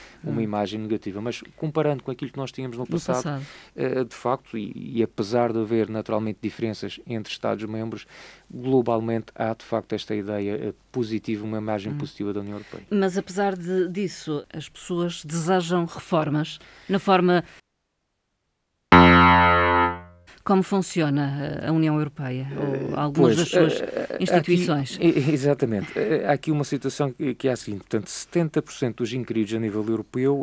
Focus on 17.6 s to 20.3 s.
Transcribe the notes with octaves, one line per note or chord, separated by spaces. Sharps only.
F2